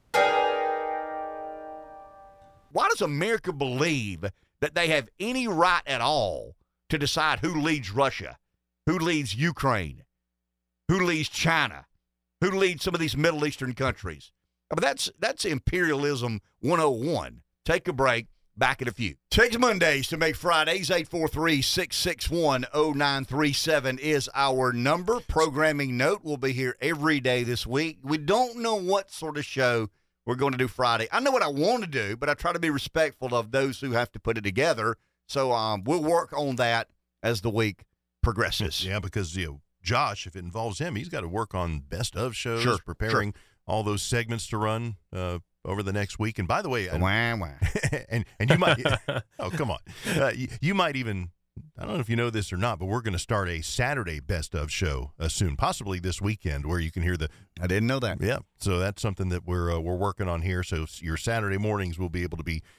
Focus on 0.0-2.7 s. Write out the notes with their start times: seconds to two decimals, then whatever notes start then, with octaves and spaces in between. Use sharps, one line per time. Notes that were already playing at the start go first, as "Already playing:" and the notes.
0.14 D#4 G#4 A#4 B4 D5 G5